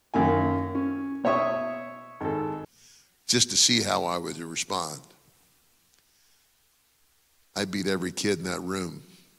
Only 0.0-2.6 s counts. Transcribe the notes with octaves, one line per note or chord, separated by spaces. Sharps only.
F#2 D#3 A#3 G#5
C#4
B2 C#5 E5 C#6 D#6
G#1 A4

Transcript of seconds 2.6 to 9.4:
just to see how I would respond. I beat every kid in that room